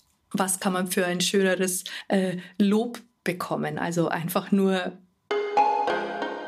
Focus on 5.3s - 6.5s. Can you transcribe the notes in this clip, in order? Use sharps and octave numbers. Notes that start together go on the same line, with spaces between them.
G#4
G#5 A5
F3 G#3
D#4